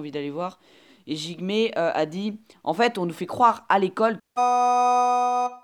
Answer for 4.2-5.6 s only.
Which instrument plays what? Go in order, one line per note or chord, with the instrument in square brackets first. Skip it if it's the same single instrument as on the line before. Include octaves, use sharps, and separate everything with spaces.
[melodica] B3 D#6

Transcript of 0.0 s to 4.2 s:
envie d'aller voir, et Jigme euh, a dit, en fait on nous fait croire à l'école